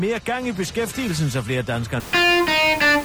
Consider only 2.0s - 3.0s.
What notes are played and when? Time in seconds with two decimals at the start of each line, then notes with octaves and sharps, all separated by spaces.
2.14 F4
2.48 D#4
2.81 D4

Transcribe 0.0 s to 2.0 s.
mere gang i beskæftigelsen, så flere danskere